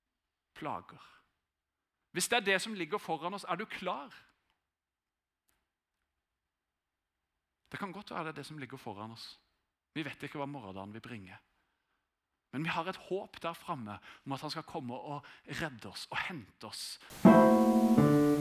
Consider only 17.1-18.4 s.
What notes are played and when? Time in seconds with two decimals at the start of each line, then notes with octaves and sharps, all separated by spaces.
17.25 A3 A#3 E4 F#4 C5 B5
17.98 D3